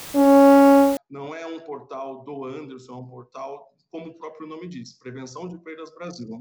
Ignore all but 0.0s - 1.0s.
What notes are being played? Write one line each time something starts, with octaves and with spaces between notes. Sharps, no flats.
C#4